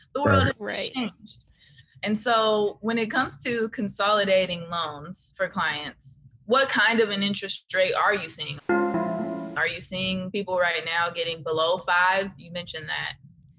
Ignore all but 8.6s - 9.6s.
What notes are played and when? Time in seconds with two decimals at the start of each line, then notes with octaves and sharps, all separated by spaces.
8.69 G#3 F4
8.72 C#4
8.94 F3 E4
9.19 A3 C#4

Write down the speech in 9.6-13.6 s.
Are you seeing people right now getting below five? You mentioned that.